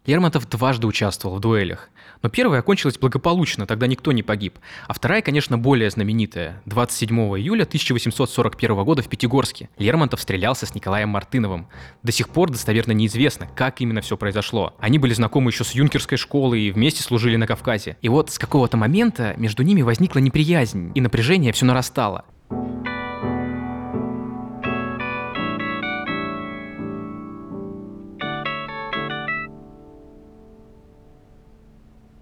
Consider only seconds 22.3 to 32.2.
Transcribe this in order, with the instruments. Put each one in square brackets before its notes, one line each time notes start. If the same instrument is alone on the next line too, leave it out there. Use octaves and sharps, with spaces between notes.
[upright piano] E2 B2 A3
[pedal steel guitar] B4 D5
[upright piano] E2 B2 A3
E2 B2 A3
[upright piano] E2 B2 A3 [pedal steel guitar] C#5 E5
[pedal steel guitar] B4 D5
[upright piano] A2 E3 G3 D4 G4 [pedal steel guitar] C#5 E5
[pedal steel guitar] C#5 E5
D5 F#5
[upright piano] A2 E3 G3 D4 G4 [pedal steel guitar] C#5 E5
[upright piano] A2 E3 G3 D4 G4
A2 E3 G3 D4 G4
[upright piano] D3 A3 E4 G4 [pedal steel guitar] D5 F#5
[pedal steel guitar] C#5 E5
A4 C#5
[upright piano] D3 A3 E4 G4 [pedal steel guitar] C#5 E5
[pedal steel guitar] D5 F#5
E5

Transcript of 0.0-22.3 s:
Лермонтов дважды участвовал в дуэлях. Но первая окончилась благополучно, тогда никто не погиб. А вторая, конечно, более знаменитая. 27 июля 1841 года в Пятигорске Лермонтов стрелялся с Николаем Мартыновым. До сих пор достоверно неизвестно, как именно все произошло. Они были знакомы еще с юнкерской школы и вместе служили на Кавказе. И вот с какого-то момента между ними возникла неприязнь, и напряжение все нарастало.